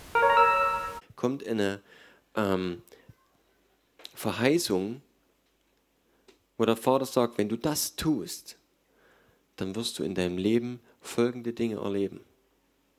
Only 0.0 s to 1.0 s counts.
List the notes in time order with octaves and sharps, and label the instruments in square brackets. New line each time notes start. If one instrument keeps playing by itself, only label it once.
[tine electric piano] A#4
C#5
A#5
E6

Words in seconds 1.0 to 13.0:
kommt eine ähm, Verheißung, wo der Vater sagt, wenn du das tust, dann wirst du in deinem Leben folgende Dinge erleben.